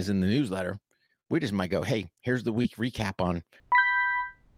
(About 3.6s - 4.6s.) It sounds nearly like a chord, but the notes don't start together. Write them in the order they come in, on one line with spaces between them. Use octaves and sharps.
B5 B6 G6